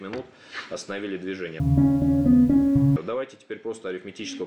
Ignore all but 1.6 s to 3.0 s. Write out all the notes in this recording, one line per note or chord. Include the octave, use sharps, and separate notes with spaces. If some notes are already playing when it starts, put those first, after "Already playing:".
Already playing: D#2 C#3
C#4
C#4
B3
C#4
C#3